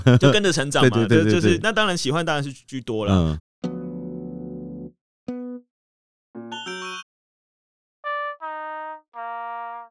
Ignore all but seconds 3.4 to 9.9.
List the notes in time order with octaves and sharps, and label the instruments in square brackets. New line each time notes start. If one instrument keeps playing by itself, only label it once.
[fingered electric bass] D2 F3 F#3 B3
B3
[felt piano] A#2
[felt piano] A5 [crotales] F#6 F7 G7
[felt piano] F#3 [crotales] E6 G6 D7
[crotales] C#6 E6 D#7
[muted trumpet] D5
D#4
A#3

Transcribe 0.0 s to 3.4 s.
就跟着成长嘛， 对对对对就就是那当然喜欢当然是居多了，嗯。